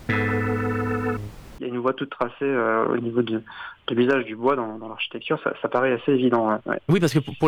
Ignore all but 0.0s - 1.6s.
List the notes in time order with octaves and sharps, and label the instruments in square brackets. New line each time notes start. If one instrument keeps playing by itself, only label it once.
[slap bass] G#2 [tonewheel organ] B3 A4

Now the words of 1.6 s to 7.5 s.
y a une voie toute tracée euh, au niveau de, de l'usage du bois dans, l'architecture. Ça, paraît assez évident. Oui, parce que pour,